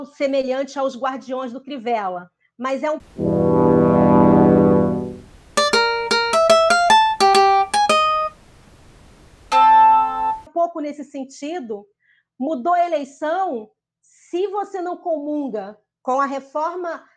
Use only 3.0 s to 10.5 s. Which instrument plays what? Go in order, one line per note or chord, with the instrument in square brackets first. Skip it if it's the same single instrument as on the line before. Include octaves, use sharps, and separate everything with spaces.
[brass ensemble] E2 G2 B2
[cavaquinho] D5
A#4
A#4
E5
E5
F5
A5
G4
G4
G#5
D#5
[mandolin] C4 A4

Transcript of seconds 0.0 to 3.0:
semelhante aos guardiões do Crivella, mas é um